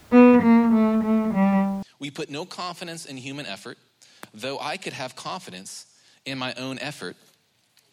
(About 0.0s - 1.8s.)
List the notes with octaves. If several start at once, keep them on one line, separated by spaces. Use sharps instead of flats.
B3
A#3
A3
A3
G3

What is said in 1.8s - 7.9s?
We put no confidence in human effort, though I could have confidence in my own effort